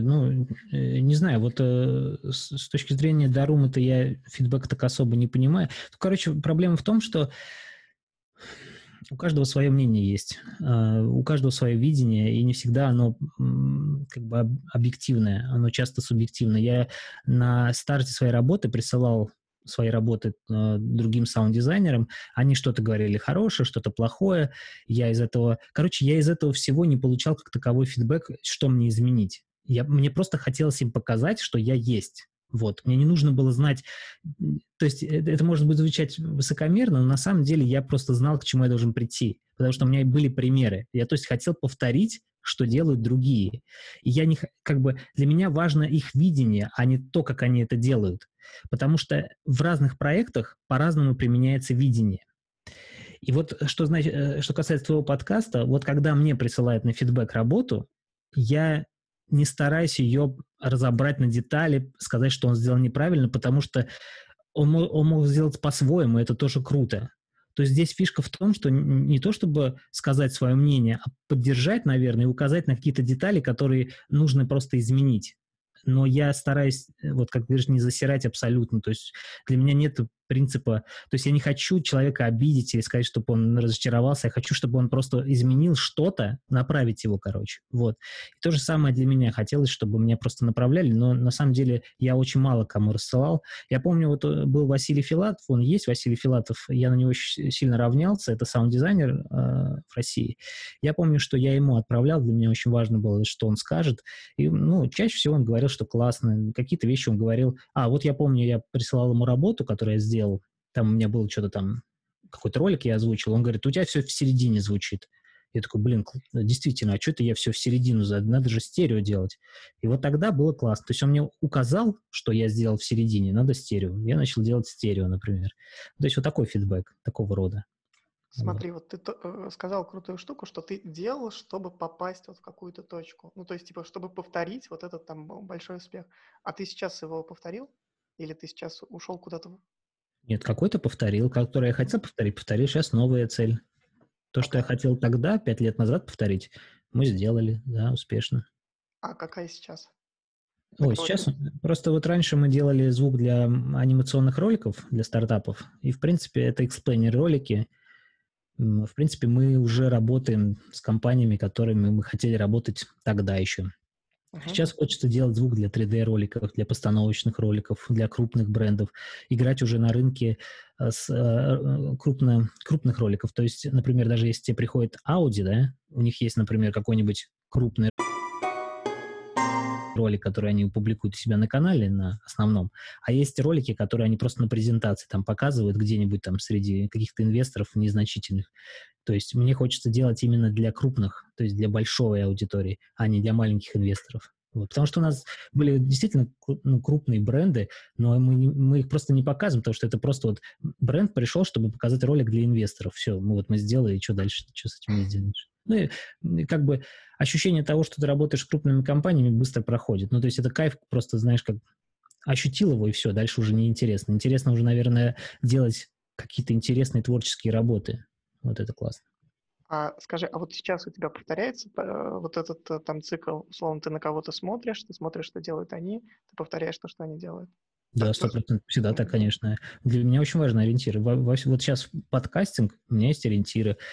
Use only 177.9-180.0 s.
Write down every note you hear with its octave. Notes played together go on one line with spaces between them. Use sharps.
F4 B5 D6
F#4 D#5 F#5
G#4
C2 A#2 C4 A#5 C6